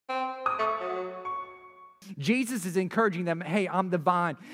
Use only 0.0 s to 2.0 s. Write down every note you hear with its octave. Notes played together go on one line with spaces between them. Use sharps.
C4
D#6
A3 C#6
F#3
C#6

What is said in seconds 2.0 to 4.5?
Jesus is encouraging them hey, I'm the vine